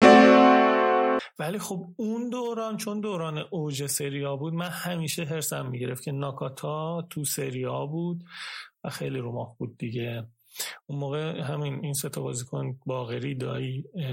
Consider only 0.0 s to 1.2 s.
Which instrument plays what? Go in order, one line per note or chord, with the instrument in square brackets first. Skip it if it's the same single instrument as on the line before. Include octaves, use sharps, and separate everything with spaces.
[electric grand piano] A3 C4 F#4 D5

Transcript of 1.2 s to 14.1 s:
ولی خب اون دوران چون دوران اوج سریا بود من همیشه حرسم می‌گرفت که ناکاتا تو سریا بود و خیلی رو بود دیگه. اون موقع همین این سه تا بازیکن باغری دایی